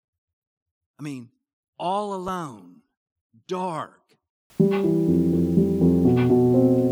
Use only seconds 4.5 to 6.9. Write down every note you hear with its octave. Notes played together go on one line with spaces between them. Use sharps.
G3
E3
F2
F2
G3
F2
B2
B2
C4